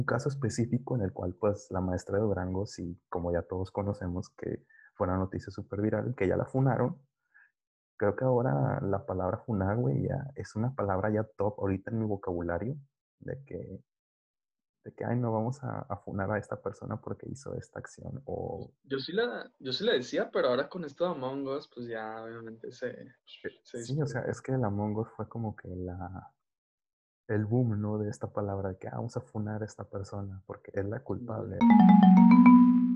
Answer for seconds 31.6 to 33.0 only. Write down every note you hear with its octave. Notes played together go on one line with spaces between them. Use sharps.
A#3
G#3
F#3
G#3
F#3
A#3
B3
B3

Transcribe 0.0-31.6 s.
caso específico en el cual, pues, la maestra de Durango, sí, como ya todos conocemos, que fue una noticia súper viral, que ya la funaron. Creo que ahora la palabra funar, güey, ya es una palabra ya top ahorita en mi vocabulario, de que de que, ay, no vamos a, a, funar a esta persona porque hizo esta acción. O... Yo sí la, yo sí la decía, pero ahora con esto de Among Us, pues ya obviamente se... sí, o sea, es que el Among Us fue como que la, el boom, ¿no? De esta palabra, de que ah, vamos a funar a esta persona porque es la culpable